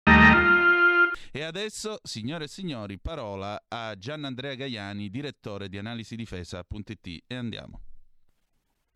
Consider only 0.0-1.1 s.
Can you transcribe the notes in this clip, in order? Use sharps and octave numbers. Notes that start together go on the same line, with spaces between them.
D#2 G3 A3 D#5 A#5
F4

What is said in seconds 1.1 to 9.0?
E adesso, signore e signori, parola a Gianandrea Gaiani, direttore di analisi difesa.it e andiamo.